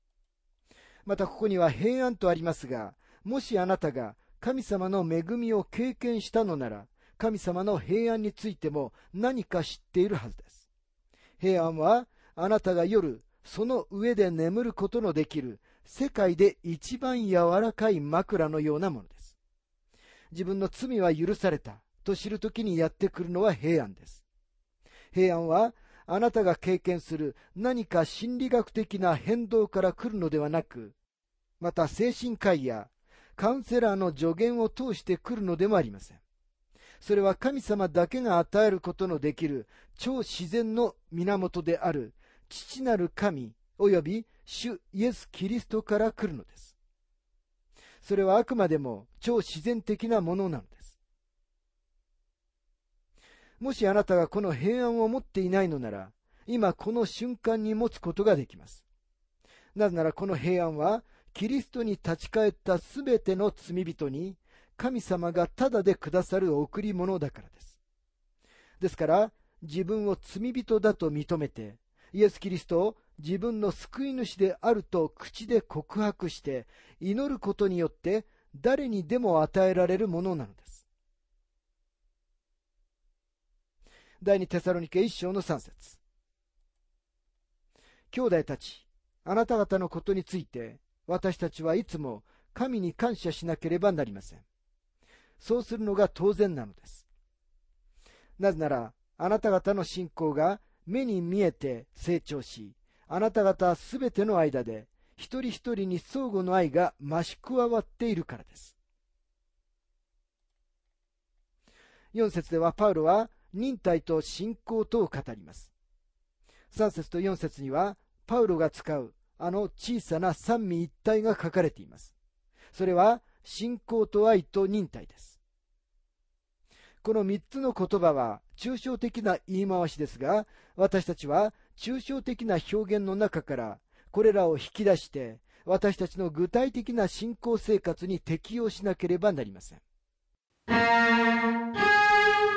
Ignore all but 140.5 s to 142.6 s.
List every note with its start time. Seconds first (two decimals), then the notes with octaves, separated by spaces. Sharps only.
140.71 A#3
141.78 G#4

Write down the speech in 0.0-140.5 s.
またここには平安とありますが、もしあなたが神様の恵みを経験したのなら、神様の平安についても何か知っているはずです。平安は、あなたが夜、その上で眠ることのできる、世界で一番柔らかい枕のようなものです。自分の罪は許された。と知るときにやってくるのは平安です。平安は、あなたが経験する。何か心理学的な変動から来るのではなく、また精神科医や。カウンセラーの助言を通して来るのでもありません。それは神様だけが与えることのできる。超自然の源である。父なる神。及び主イエス・キリストから来るのです。それはあくまでも超自然的なものなのです。もしあなたがこの平安を持っていないのなら、今この瞬間に持つことができます。なぜならこの平安はキリストに立ち返ったすべての罪人に、神様がただでくださる贈り物だからです。ですから、自分を罪人だと認めて、イエス・キリストを自分の救い主であると口で告白して、祈ることによって誰にでも与えられるものなのです。第二テサロニケ一章の三節兄弟たち、あなた方のことについて、私たちはいつも神に感謝しなければなりません。そうするのが当然なのです。なぜなら、あなた方の信仰が目に見えて成長し、あなた方すべての間で、一人一人に相互の愛が増し加わっているからです。4節ではパウロは、忍耐と信仰とを語ります。3節と4節には、パウロが使うあの小さな三位一体が書かれています。それは、信仰と愛と忍耐です。この三つの言葉は抽象的な言い回しですが、私たちは抽象的な表現の中からこれらを引き出して私たちの具体的な信仰生活に適用しなければなりません。